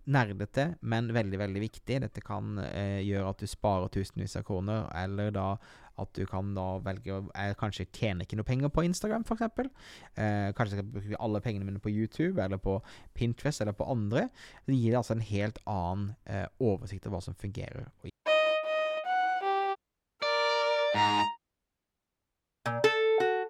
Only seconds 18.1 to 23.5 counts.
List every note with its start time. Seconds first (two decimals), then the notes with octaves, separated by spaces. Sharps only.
18.26 D#5
18.65 D#5
19.06 F#5
19.43 G4
20.22 A#4 D5
20.94 G#2 A#5
22.66 A#2
22.84 A4
23.20 F#4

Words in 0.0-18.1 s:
nerdete, men veldig, veldig viktig. Dette kan eh, gjøre at du sparer tusenvis av kroner, eller da at du kan da velge å eh, Kanskje tjener ikke noe penger på Instagram, f.eks. Eh, kanskje jeg skal bruke alle pengene mine på YouTube, eller på Pinterest, eller på andre. Det gir deg altså en helt annen eh, oversikt over hva som fungerer og